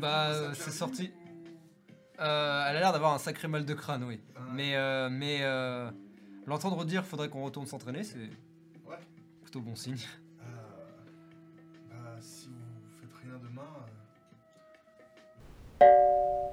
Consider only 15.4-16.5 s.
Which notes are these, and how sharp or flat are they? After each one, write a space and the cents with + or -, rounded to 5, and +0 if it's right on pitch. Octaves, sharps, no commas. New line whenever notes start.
G4 -45 D5 +0 F5 +40